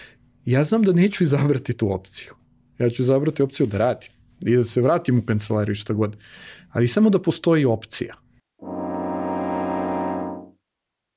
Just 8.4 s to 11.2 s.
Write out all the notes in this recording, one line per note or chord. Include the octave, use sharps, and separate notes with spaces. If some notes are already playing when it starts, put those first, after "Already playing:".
F#2 A2 A#3 C4 D#4